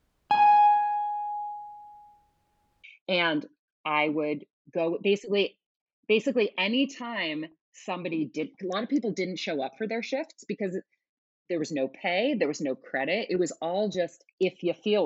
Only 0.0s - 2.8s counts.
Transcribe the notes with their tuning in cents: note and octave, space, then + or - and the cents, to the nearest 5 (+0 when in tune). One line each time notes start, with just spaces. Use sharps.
G#5 +0